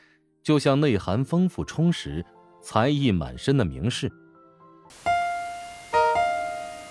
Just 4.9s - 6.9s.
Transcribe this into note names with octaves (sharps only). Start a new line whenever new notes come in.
F5
A#4 D#5
F5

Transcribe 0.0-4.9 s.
就像内涵丰富充实、才艺满身的名士。